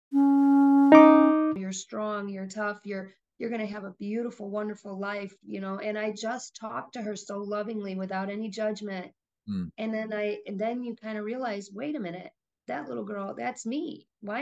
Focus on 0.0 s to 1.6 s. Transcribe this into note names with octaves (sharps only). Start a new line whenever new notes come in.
C#4
D#4 D6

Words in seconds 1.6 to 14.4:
you're strong you're tough you're you're going to have a beautiful, wonderful life, you know. And I just talked to her so lovingly without any judgment. Mm. And then I, and then you kind of realize, wait a minute, that little girl, that's me. Why